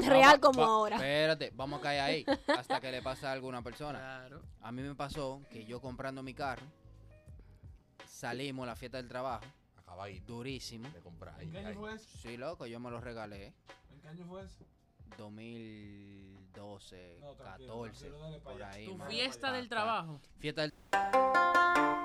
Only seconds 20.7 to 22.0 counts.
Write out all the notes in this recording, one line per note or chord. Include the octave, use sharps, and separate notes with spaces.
G3
C4
F4
F4
D3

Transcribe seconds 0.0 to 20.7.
Vamos- real como va- ahora. Espérate, vamos a caer ahí hasta que le pase a alguna persona. Claro. A mí me pasó que yo comprando mi carro, salimos a la fiesta del trabajo, Acabadito durísimo. de comprar. ¿En qué año fue eso? Sí, loco, yo me lo regalé. ¿En qué año fue eso? 2012, No, tranquilo, 14, tranquilo, dale pa' por allá. ahí. Tu o fiesta del trabajo. Fiesta del